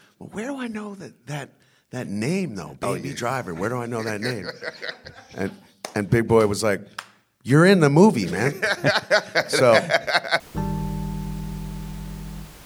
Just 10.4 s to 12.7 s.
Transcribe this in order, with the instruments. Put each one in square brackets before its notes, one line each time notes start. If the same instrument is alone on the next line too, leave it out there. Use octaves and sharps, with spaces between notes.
[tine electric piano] G1 D#3 G3 A5